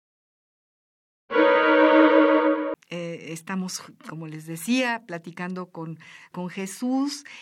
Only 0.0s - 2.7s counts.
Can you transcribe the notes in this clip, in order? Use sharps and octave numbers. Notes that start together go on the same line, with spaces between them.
D#4 A#4 B4 C#5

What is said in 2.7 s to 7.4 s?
eh, estamos, como les decía, platicando con, con Jesús